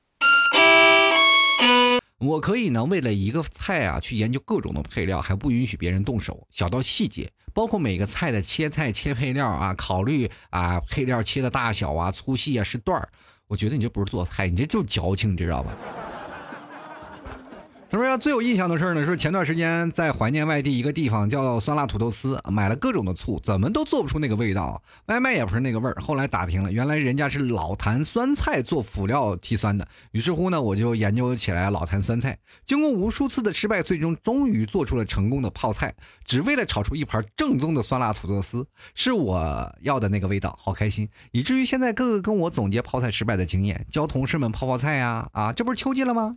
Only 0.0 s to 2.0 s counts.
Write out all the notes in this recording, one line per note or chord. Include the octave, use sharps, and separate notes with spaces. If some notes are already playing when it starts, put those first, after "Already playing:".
F6
E4 G4
C#6
B3 B4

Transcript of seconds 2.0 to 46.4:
我可以呢，为了一个菜啊，去研究各种的配料，还不允许别人动手，小到细节，包括每个菜的切菜、切配料啊，考虑啊配料切的大小啊、粗细啊、是段儿。我觉得你这不是做菜，你这就是矫情，你知道吧？他说：“最有印象的事儿呢，是前段时间在怀念外地一个地方叫酸辣土豆丝，买了各种的醋，怎么都做不出那个味道，外卖也不是那个味儿。后来打听了，原来人家是老坛酸菜做辅料提酸的。于是乎呢，我就研究起来老坛酸菜。经过无数次的失败，最终终于做出了成功的泡菜，只为了炒出一盘正宗的酸辣土豆丝，是我要的那个味道，好开心。以至于现在各个跟我总结泡菜失败的经验，教同事们泡泡菜呀，啊，这不是秋季了吗？